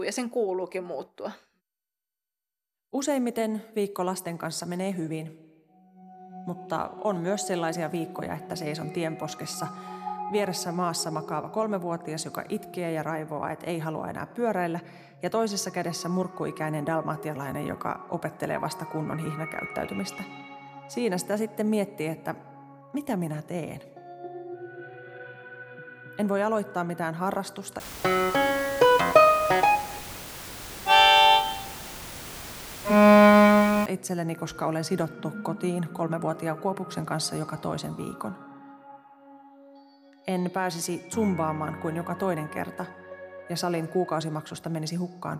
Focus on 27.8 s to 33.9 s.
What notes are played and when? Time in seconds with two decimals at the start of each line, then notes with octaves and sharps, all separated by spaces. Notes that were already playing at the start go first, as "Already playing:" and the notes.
28.04 F#3
28.35 C#4
28.81 B4
28.99 F2
29.15 D#5
29.50 F#3
29.63 G#5
30.88 G4 A4 D5
32.89 G#3